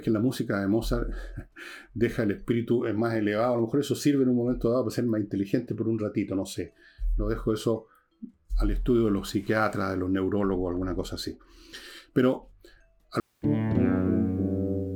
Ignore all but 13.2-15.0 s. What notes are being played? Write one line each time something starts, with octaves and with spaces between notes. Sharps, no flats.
A2 D3
G2
F#2 B2
A2
G2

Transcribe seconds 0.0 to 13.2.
que la música de Mozart deja el espíritu más elevado. A lo mejor eso sirve en un momento dado para ser más inteligente por un ratito, no sé. Lo dejo eso al estudio de los psiquiatras, de los neurólogos, alguna cosa así. Pero a